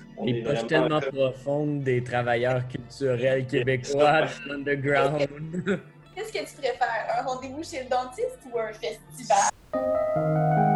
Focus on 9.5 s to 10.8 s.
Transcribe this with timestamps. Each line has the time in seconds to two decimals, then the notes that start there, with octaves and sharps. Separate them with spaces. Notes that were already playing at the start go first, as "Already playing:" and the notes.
9.73 C4 D#5
9.95 E5
10.16 D#3 F5
10.36 F#5
10.52 F#5
10.57 G#3 G5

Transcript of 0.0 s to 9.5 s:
On Les poches tellement profondes des travailleurs culturels québécois de underground. Qu'est-ce que tu préfères? Un rendez-vous chez le dentiste ou un festival?